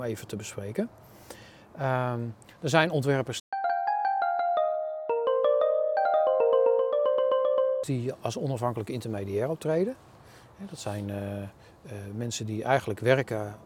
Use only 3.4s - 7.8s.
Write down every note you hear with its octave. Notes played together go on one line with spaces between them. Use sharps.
G5
F5
G5
G#5
G5
F5
F5
D#5
A#4
C5
D5
D#5
G5
F5
D#5
C5
A#4
C5
A#4
C5
D5
C5
C5
C5
D5
C5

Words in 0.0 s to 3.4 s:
even te bespreken. Ehm, er zijn ontwerpers